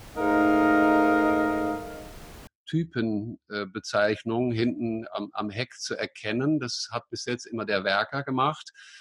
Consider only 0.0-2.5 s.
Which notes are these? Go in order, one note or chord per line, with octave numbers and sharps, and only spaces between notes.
G#2 A3 D#4 A#4 D#5 F5